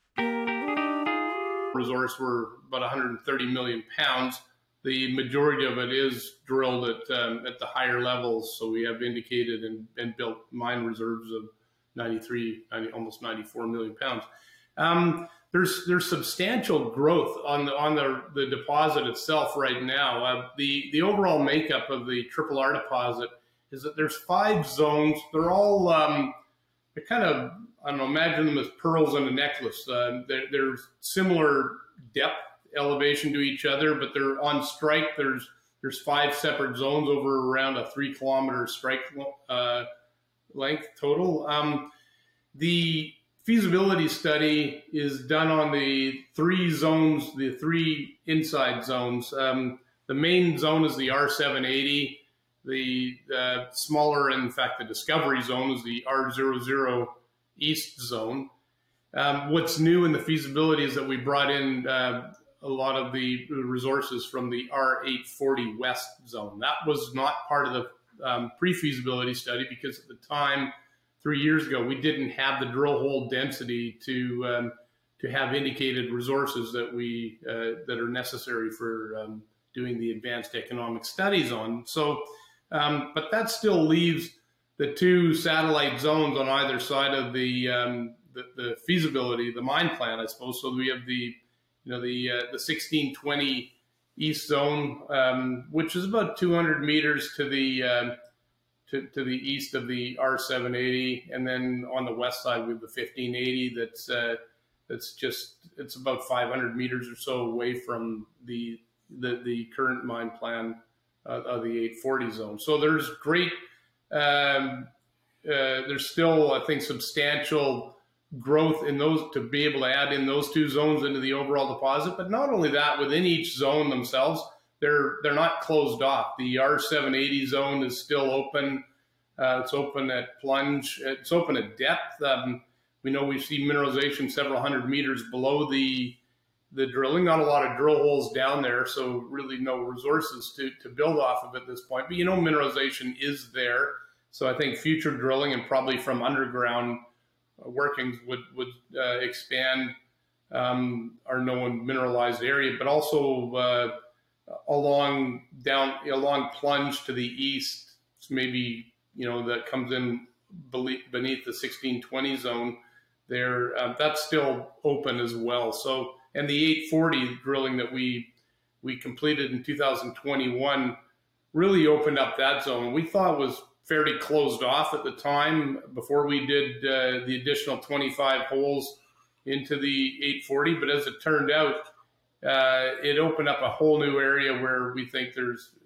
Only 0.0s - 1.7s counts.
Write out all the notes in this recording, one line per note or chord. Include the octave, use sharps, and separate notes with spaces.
A#3 G4 A#4
G4 A#4
D4
G#4
D#4 G4
D#4 F4 G#4
G4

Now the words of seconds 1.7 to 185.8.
resource, we're about 130 million pounds. The majority of it is drilled at um, at the higher levels, so we have indicated and, and built mine reserves of 93, 90, almost 94 million pounds. Um, there's there's substantial growth on the on the, the deposit itself right now. Uh, the the overall makeup of the Triple R deposit is that there's five zones. They're all um, they're kind of I don't know. Imagine them as pearls in a necklace. Uh, they're, they're, similar depth elevation to each other, but they're on strike. There's there's five separate zones over around a three kilometer strike uh, length total. Um, the feasibility study is done on the three zones, the three inside zones. Um, the main zone is the R780. The uh, smaller, in fact, the discovery zone is the R00 East zone. Um, what's new in the feasibility is that we brought in uh, a lot of the resources from the R840 West zone. That was not part of the um, pre feasibility study because at the time, three years ago, we didn't have the drill hole density to um, to have indicated resources that we uh, that are necessary for um, doing the advanced economic studies on. So, um, but that still leaves the two satellite zones on either side of the, um, the, the feasibility, the mine plan, I suppose. So we have the you know the uh, the 1620 east zone, um, which is about 200 meters to the um, to, to the east of the R780, and then on the west side we have the 1580. That's uh, that's just it's about 500 meters or so away from the the, the current mine plan uh, of the 840 zone. So there's great. Um, uh, there's still, I think, substantial growth in those to be able to add in those two zones into the overall deposit. But not only that, within each zone themselves, they're they're not closed off. The R780 zone is still open. Uh, it's open at plunge. It's open at depth. Um, we know we see mineralization several hundred meters below the the drilling. Not a lot of drill holes down there, so really no resources to to build off of at this point. But you know, mineralization is there. So I think future drilling and probably from underground workings would would uh, expand um, our known mineralized area, but also uh, along down along plunge to the east, maybe you know that comes in beneath the 1620 zone. There, uh, that's still open as well. So, and the 840 drilling that we we completed in 2021 really opened up that zone. We thought was fairly closed off at the time before we did uh, the additional 25 holes into the 840. But as it turned out, uh, it opened up a whole new area where we think there's